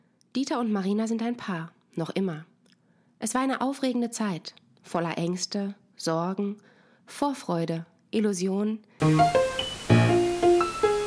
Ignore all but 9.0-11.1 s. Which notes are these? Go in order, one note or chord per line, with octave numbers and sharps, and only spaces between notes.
D#3
F5
C5
F#7
A#1
F4
F4
E6
G#4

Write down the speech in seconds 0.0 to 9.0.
Dieter und Marina sind ein Paar. Noch immer. Es war eine aufregende Zeit, voller Ängste, Sorgen, Vorfreude, Illusionen,